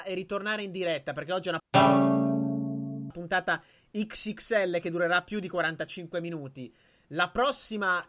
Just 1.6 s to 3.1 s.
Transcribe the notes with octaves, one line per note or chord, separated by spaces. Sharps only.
C#3 G3 A3